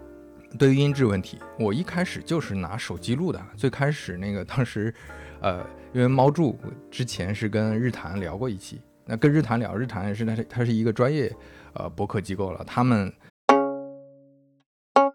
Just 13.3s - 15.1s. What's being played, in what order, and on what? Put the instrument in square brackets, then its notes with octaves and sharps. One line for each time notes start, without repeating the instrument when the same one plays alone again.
[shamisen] C#3 C#4
C#4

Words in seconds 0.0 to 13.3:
对于音质问题，我一开始就是拿手机录的。最开始那个当时，呃，因为猫柱之前是跟日坛聊过一期，那跟日坛聊，日坛是它是它是一个专业呃博客机构了，他们